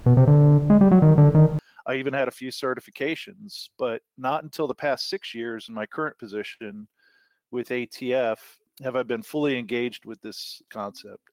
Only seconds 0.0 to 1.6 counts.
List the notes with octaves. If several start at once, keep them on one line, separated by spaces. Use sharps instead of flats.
B2
C3
D3
G#3
G3
F#3
D#3
D3
D#3